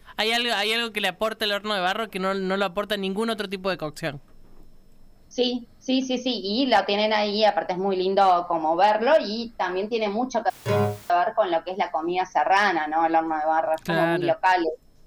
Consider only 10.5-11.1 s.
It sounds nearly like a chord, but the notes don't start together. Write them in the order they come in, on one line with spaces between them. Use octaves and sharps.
C#3 G#3 G#2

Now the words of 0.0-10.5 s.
Hay algo, hay algo que le aporta el horno de barro que no, no lo aporta ningún otro tipo de cocción. Sí, sí, sí, sí. Y lo tienen ahí, aparte es muy lindo como verlo y también tiene mucho que